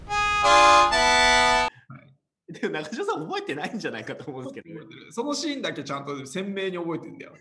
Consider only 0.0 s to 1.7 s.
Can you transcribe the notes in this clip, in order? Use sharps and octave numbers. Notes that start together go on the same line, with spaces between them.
G#4
D4 F4 G#4
B3 E4 A5